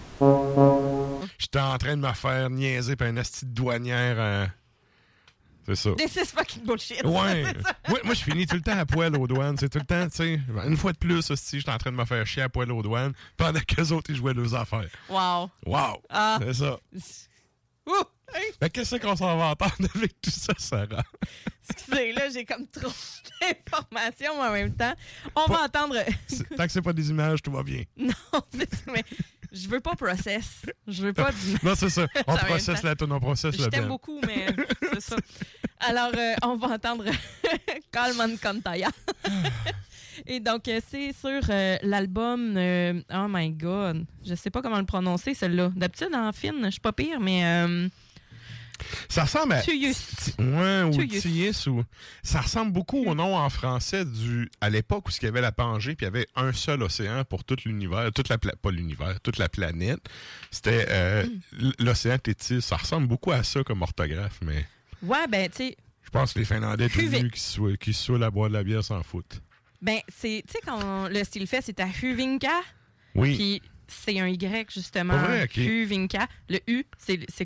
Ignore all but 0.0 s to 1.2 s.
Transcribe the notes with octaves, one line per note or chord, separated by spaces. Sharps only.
C#3
C#3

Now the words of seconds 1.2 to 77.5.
ben, j'étais en train de me faire niaiser par une asti de douanière. euh, C'est ça. This is fucking bullshit. Ouais. Moi, moi je finis tout le temps à poil aux douanes. C'est tout le temps, tu sais. Une fois de plus, aussi, j'étais en train de me faire chier à poil aux douanes pendant qu'eux autres, ils jouaient leurs affaires. Wow. Wow. Ah. C'est ça. Ouh. Hey, Fait que qu'est-ce qu'on s'en va entendre avec tout ça, Sarah? excusez, là, j'ai comme trop d'informations en même temps. On va entendre. Tant que c'est pas des images, tout va bien. non, mais je veux pas process. Je veux pas du. Non, c'est ça. On processe la tonne, on processe Je le t'aime beaucoup, mais c'est ça. Alors, euh, on va entendre Kalman Kantaya. Et donc, euh, c'est sur euh, l'album. euh, oh my God. Je sais pas comment le prononcer, celui-là. D'habitude, en fine, je suis pas pire, mais. euh, Ça ressemble à. Tuyus. Ouais, ou Tuyus. Ou. Ça ressemble beaucoup au nom en français du. À l'époque où il y avait la Pangée, puis il y avait un seul océan pour tout l'univers, toute la pla- pas l'univers, toute la planète. C'était euh, l- l'océan Tétis. Ça ressemble beaucoup à ça comme orthographe, mais Ouais, ben, tu sais. je pense que les Finlandais tout Huvik. nus qui se qui à boire de la bière s'en foutent. Ben, c'est. Tu sais, quand le style fait, c'est à Huvinka. Oui. Puis c'est un Y, justement. Vrai, ok. Kuvinka. Le U, c'est